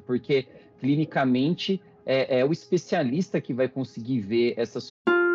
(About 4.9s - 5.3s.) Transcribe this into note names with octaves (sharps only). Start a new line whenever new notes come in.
F4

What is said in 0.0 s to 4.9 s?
porque clinicamente é, é, o especialista que vai conseguir ver essas